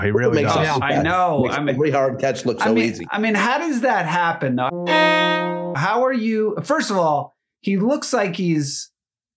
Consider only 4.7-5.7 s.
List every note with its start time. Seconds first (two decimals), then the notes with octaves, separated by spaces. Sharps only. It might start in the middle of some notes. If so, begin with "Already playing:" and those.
Already playing: F3
4.87 D#4